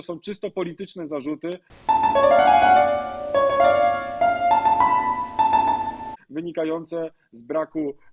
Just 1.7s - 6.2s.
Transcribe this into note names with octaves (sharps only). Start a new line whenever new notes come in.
A5
A5
C#5
D5
F5
F#5
G#5
F#5
D5
C#5
C#5
F5
D5
F5
A5
A5
B5
A5
A5
A5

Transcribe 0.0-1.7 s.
są czysto polityczne zarzuty